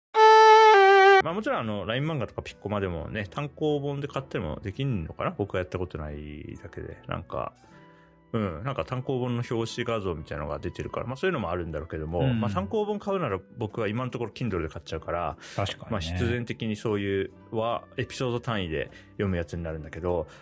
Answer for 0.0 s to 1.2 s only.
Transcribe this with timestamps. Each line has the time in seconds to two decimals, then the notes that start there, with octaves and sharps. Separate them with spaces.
0.16 A4
0.74 G4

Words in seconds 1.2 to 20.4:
まあもちろんあの、LINE 漫画とかピッコマでもね、単行本で買ってもできんのかな？僕はやったことないだけで。なんか、うん、なんか単行本の表紙画像みたいなのが出てるから、まあそういうのもあるんだろうけども、うんまあ単行本買うなら僕は今のところ Kindle で買っちゃうから、確かに、ね。まあ必然的にそういうはエピソード単位で読むやつになるんだけど、